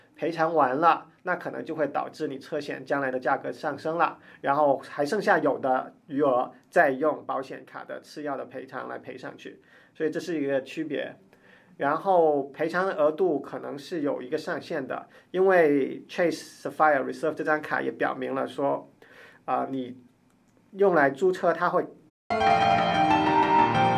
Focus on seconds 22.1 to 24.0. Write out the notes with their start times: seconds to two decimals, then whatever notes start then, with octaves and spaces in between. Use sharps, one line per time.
22.30 A3 F5
22.40 G5
22.47 A#1 F5
22.60 A#1 G5
22.70 F5
22.78 A#1
22.94 D#3 G5
23.10 C2 A5
23.26 C2 A#5
23.43 C2 A#5
23.58 A#2 A5
23.75 F3 G5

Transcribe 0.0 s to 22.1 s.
赔偿完了，那可能就会导致你车险将来的价格上升了，然后还剩下有的余额，再用保险卡的次要的赔偿来赔上去，所以这是一个区别。然后赔偿的额度可能是有一个上限的，因为 Chase Sapphire Reserve 这张卡也表明了说，啊、你用来租车它会